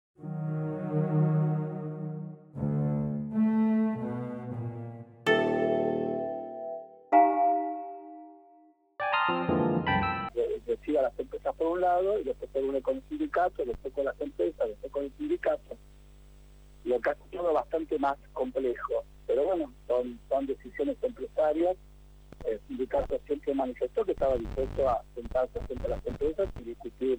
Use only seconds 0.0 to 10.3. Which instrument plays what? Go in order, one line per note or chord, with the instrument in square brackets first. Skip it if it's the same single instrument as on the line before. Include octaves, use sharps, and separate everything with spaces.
[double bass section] D#3 F#3
D2
A3
B2
A#2
[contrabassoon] D#1 [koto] A4 [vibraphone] B4 E5 G5
[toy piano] D#4 G4 F5 G#5 A#5
[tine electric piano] D5 G5 G#5
A5 A#5 C6 D#6 F6
F3 C4
F2 D3 E3 F3 G#3 A#3
C2 F#2 G5 A5 B5
G5 E6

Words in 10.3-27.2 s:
decida a las empresas por un lado y después se une con el sindicato, después con las empresas, después con el sindicato, lo que hace todo bastante más complejo. Pero bueno, son, son decisiones empresarias. El sindicato siempre manifestó que estaba dispuesto a sentarse frente a las empresas y discutir